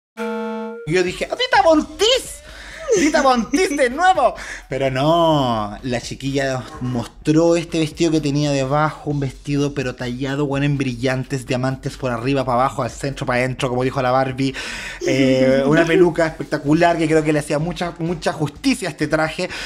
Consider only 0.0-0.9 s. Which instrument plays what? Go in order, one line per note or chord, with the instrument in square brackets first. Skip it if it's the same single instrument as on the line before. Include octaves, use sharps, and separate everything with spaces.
[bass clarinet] A3 [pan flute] A#4